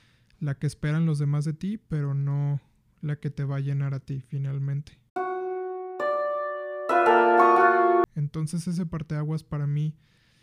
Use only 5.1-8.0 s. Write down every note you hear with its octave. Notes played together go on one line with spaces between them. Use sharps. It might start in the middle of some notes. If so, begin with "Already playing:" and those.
F#4
D5
F4 B4 E5
A#3 A4 A#4 G5
F#4 C#6 D#6
F4 F#4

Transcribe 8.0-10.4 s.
Entonces ese parteaguas para mí,